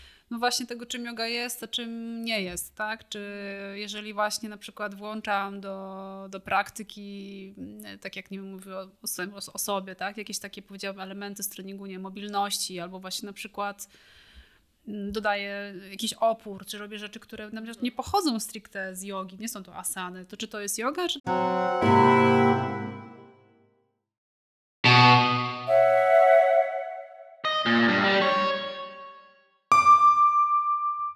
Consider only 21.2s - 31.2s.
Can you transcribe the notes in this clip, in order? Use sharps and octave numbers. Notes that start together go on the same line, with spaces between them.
F#3 C4 F#5
G#2 C3 A#3 E4 G4
B2
C#5 E5 F#5
D#5
A#2
G2
G3
C#5
D6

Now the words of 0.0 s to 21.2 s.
no właśnie tego, czym yoga jest, a czym nie jest, tak? Czy jeżeli właśnie na przykład włączam do, do praktyki, mm, tak jak nie wiem, mówię o, o sobie, tak? Jakieś takie, powiedziałabym, elementy z treningu, nie mobilności, albo właśnie na przykład mm, dodaję jakiś opór, czy robię rzeczy, które nie pochodzą stricte z jogi, nie są to asany, to czy to jest yoga, czy